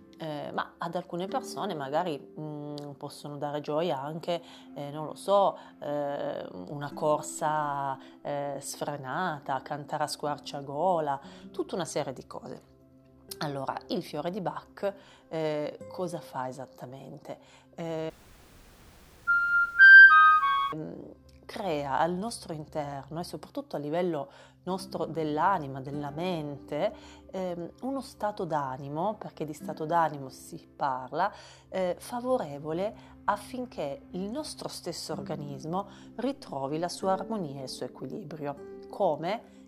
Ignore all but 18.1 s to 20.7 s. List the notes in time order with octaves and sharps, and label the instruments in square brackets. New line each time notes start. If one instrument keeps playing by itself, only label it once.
[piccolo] F6
G6
D#6
C#6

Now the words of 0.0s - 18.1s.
eh, ma ad alcune persone magari mh, mm, possono dare gioia anche, eh, non lo so, eh, una corsa eh, sfrenata, cantare a squarciagola, tutta una serie di cose. Allora, il fiore di Bach eh, cosa fa esattamente?